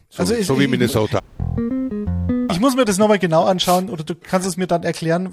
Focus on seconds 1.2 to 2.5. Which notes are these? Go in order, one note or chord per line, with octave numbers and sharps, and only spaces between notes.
E1
A#3
C4
G#3
F2
B3